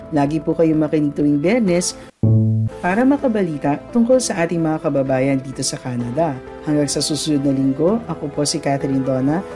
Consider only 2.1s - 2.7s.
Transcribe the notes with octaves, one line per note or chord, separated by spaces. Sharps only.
A2